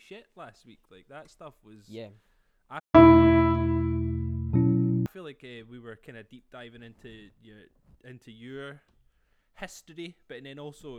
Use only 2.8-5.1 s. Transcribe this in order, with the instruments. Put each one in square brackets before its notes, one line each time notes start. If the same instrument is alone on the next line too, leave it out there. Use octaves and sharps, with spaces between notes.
[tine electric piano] E2 B2 A3 [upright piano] E4
[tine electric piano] B2 F#3 C#4 E4